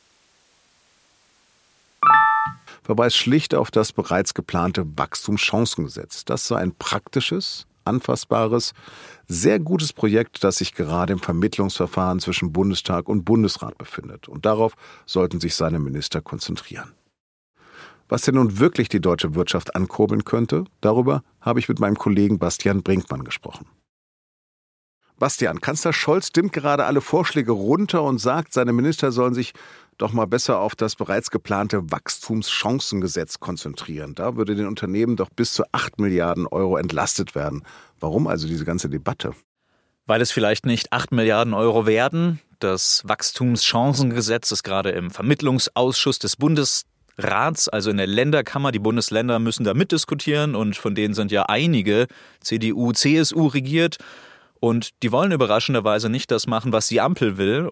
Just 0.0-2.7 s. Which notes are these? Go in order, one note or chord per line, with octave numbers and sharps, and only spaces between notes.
A5 D6 E6 A6